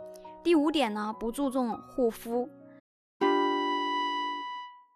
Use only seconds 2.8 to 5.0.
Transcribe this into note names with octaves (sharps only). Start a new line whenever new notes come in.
D4 F4 G4 B5